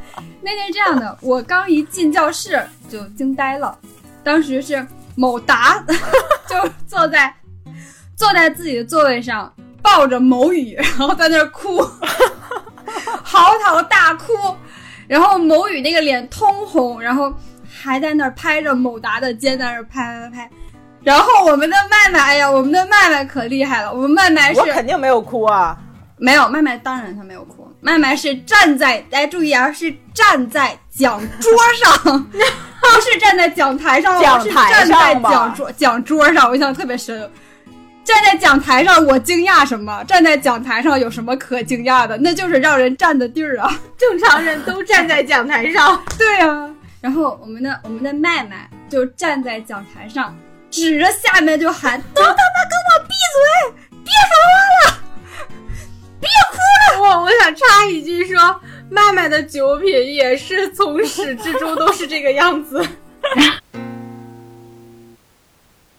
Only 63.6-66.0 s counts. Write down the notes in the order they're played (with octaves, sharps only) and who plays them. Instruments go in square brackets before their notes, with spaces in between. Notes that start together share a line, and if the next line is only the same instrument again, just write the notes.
[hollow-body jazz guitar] A#2 C4